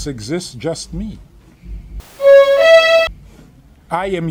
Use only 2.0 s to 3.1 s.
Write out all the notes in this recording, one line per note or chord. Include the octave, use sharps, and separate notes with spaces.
C#5
E5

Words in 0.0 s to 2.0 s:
exists, just me.